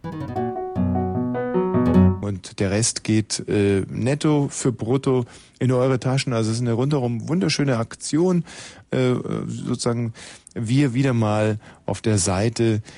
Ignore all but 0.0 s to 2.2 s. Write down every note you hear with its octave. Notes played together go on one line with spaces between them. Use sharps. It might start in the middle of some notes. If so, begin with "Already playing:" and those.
E3
D#3
C#3
B2
A#2 F#4
F#4
F#2 B2
F#4
B2
B3
F#3
B2
E2
F#2 F#3